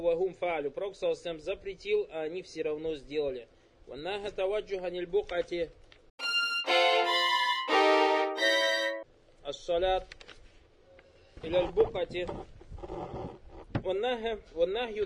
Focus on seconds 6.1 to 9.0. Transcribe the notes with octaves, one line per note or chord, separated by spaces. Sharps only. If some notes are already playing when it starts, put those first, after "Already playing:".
F6
F4 A4 C5 F#5
B5 C6 A6
D#4 G4 A4 A#4
E4 C#5 G6 A#6 B6